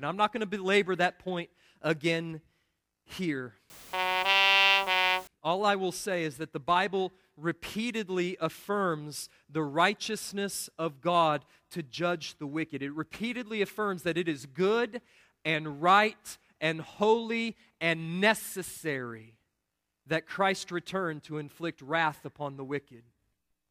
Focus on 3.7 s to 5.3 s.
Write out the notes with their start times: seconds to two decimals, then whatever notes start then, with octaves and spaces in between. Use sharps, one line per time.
3.93 F#3
4.25 G3
4.87 F#3